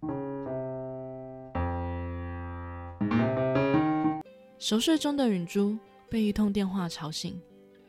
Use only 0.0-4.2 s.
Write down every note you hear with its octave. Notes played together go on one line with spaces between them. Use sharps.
D#3
C#3
C3
F2
G#2
A#2
C3
C3
C#3
D#3
D#3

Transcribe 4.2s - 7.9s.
熟睡中的允珠被一通电话吵醒，